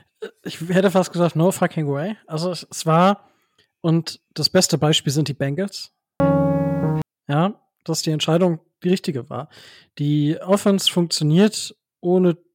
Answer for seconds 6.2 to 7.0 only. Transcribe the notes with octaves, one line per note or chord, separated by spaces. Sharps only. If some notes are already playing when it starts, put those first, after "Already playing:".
Already playing: F2 D#3 C#4
D#3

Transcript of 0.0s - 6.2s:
ich hätte fast gesagt, no fucking way. Also es, es war, und das beste Beispiel sind die Bengals.